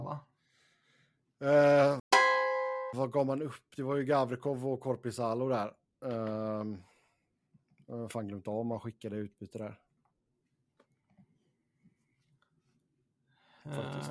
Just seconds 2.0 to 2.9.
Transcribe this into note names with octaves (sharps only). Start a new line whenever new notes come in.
C5 G#5 B5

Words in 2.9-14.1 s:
vad gav man upp? Det var ju Gavrikov och Korpisalo där. Uh, jag har fan glömt av om man skickade utbyte där. Faktiskt.